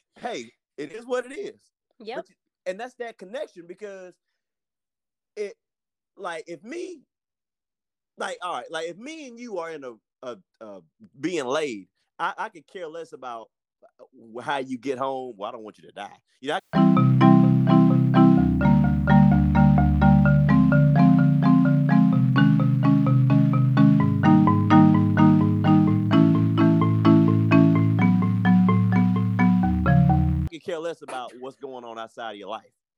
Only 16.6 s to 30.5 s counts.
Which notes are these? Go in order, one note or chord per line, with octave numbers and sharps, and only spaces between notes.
E3 G3 C4 E4
C3
E3 G3 C4 E4
C3
E3 G3 C4 E4
C3
E3 G3 C4 E4
D2
D3 G3 A#3
D2
D3 G3 A#3
D2
D3 G3 A#3
D2
D3 G3 A#3
D3
F3 G#3 C4
D3
F3 G#3 C4
D3
F3 G#3 C4
D3
F3 G#3 C4
C3
D#3 G#3 C#4
C3
D#3 G#3 C#4
C3
D#3 G#3 C#4
C3
D#3 G#3 C#4
G#2
D#3 G3 A#3 D#4
G#2
D#3 G3 A#3 D#4
G#2
D#3 G3 A#3 D#4
G#2
D#3 G3 A#3 D#4
A2
E3 A3 C#4 E4
A2
E3 A3 C#4 E4
A2
E3 A3 C#4 E4
A2
E3 A3 C#4 E4
A2
F#3 B3
A2
F#3 B3
A2
F#3 B3
A2
F#3 B3
D#2
C#3 F3
D#2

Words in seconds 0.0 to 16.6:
hey, it is what it is Yep. But- and that's that connection because it like if me like all right like if me and you are in a, a, a being laid I, I could care less about uh, how you get home well i don't want you to die you know i